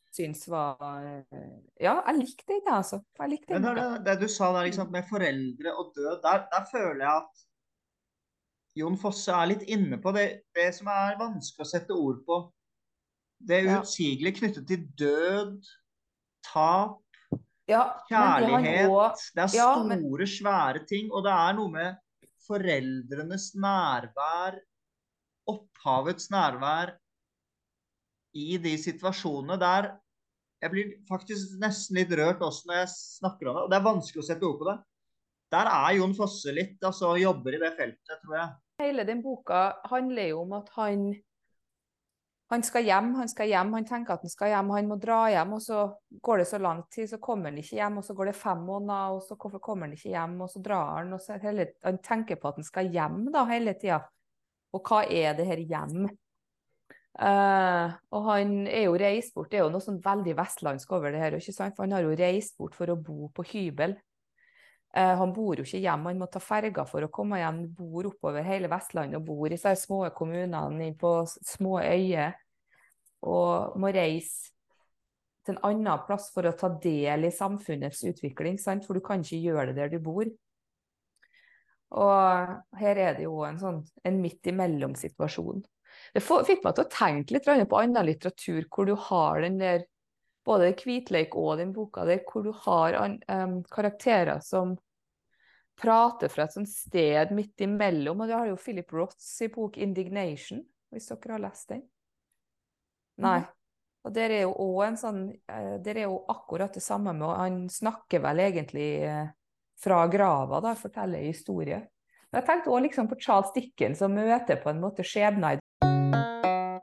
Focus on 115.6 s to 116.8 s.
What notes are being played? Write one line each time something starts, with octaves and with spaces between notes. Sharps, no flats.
C#3 F#4
A#3
F#3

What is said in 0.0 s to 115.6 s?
syns var uh, Ja, jeg likte den, altså. Jeg likte Men den. er det, det du sa der liksom, med foreldre og død, der, der føler jeg at Jon Fosse er litt inne på det, det som er vanskelig å sette ord på. Det Ja. utsigelige knyttet til død, tap, Ja, kjærlighet. også- Det er ja, store, men- svære ting. Og det er noe med foreldrenes nærvær, opphavets nærvær i de situasjonene der Jeg blir faktisk nesten litt rørt også når jeg snakker om det. og Det er vanskelig å sette ord på det. Der er Jon Fosse litt, altså jobber i det feltet, tror jeg. Hele den boka handler jo om at han han skal hjem, han skal hjem, han tenker at han skal hjem, han må dra hjem, og så går det så lang tid, så kommer han ikke hjem, og så går det fem måneder, og så hvorfor kommer han ikke hjem, og så drar han, og så hele, han tenker på at han skal hjem da, hele tida. Og hva er det her hjem? Uh, og han er jo reist bort, det er jo noe sånn veldig vestlandsk over det her, ikke sant? For han har jo reist bort for å bo på hybel. Eh, han bor jo ikke hjemme, han må ta ferga for å komme hjem. Bor oppover hele Vestlandet og bor i disse små kommunene på små øyer. Og må reise til en annen plass for å ta del i samfunnets utvikling, sant? for du kan ikke gjøre det der du bor. Og her er det jo en sånn en midt imellom-situasjon. Det fikk meg til å tenke litt på annen litteratur, hvor du har den der både Kvitleik og den boka der, hvor du har em, karakterer som prater fra et sånt sted midt imellom. Og det har jo Philip Roths i bok 'Indignation', hvis dere har lest den. Nei. Og der er jo òg en sånn eh, Der er jo akkurat det samme med Han snakker vel egentlig eh, fra grava, da, forteller historie. Men jeg tenkte òg liksom på Charles Dickens, som møter på en måte skjebna i